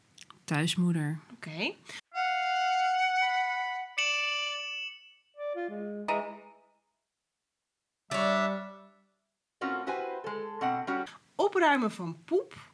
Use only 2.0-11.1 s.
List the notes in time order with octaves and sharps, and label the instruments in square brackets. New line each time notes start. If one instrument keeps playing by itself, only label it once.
[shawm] F5 [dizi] F#5
[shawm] B5
[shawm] D5 [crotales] C#7 E7 F#7
[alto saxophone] D5
F4
G#3
[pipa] E3 D#5 A#5 [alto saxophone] G#3
[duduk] G3 [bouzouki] D4 C#5 [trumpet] E5
[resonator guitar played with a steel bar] A2 C4 C#4 F4 F#4 A#4
E4 F#4 G4 B4 C5 G#5
G#3 A4
B2 C4 F#5
G3 C#4 F#4